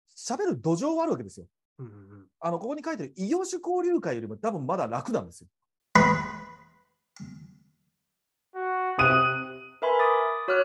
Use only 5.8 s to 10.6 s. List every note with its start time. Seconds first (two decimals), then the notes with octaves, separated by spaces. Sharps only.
5.96 B4 B5
8.56 F#4
8.99 C3 D#6 F#6 D#7
9.82 A#4 B4 E5 G#5 B5 C6
9.99 D6 D#6 A6
10.48 F#4 C#5 D6 F6 F#6